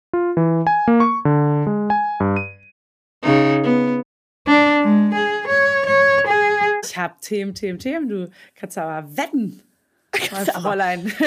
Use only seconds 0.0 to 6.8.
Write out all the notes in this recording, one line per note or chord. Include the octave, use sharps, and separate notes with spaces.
F4
E3
G#5
A#3
C#6
D3
G#3
G#5
G2
D#7
C#3 D#4
B3
D4
G#3
G#4
C#5
C#5
G#4